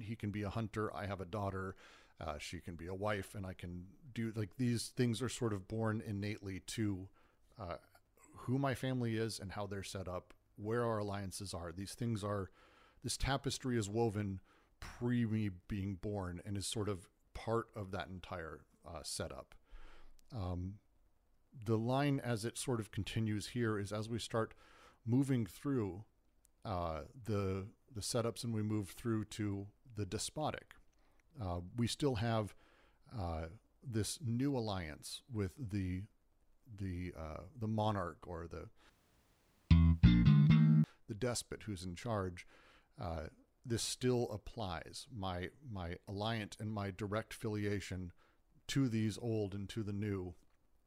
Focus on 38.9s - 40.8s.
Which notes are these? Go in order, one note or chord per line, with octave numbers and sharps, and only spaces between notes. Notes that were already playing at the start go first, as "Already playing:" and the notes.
E2
A#1 F3 A#3 D4
D3 G3 G#3
D#3 A3 A#3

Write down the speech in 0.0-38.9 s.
He can be a hunter. I have a daughter. Uh, she can be a wife, and I can do like these things are sort of born innately to uh, who my family is and how they're set up, where our alliances are. These things are this tapestry is woven pre me being born and is sort of part of that entire uh, setup. Um, the line as it sort of continues here is as we start moving through uh, the the setups and we move through to the despotic. Uh, we still have uh, this new alliance with the the uh, the monarch or the